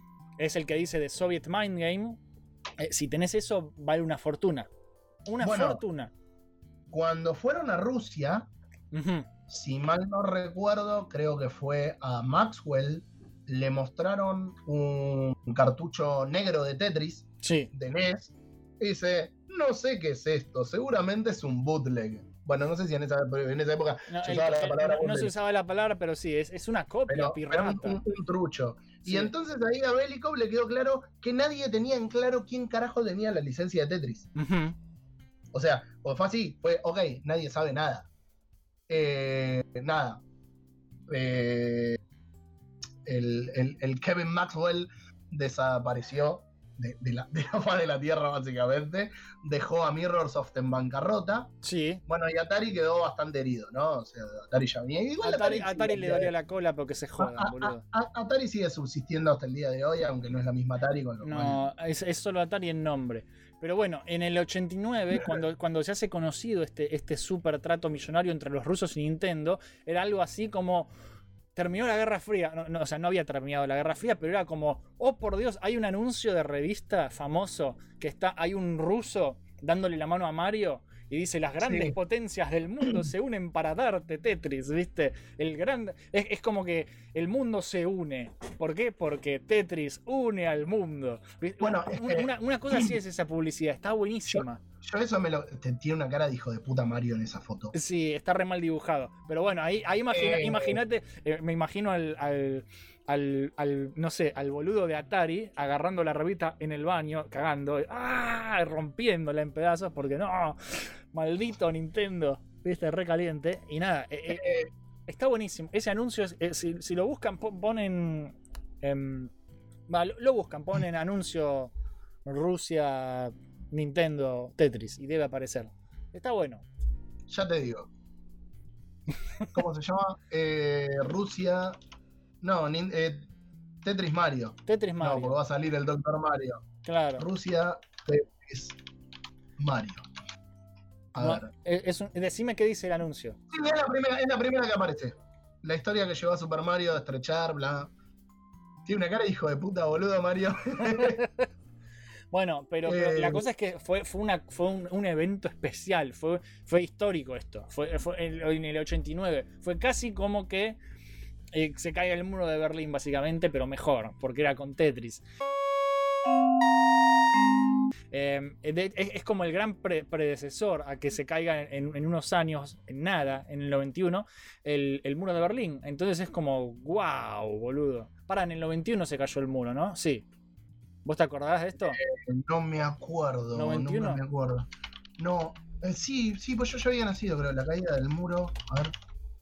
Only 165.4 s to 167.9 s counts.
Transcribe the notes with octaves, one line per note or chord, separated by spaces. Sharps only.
C#5
C4 F5 F#5
A#5
G#3 C4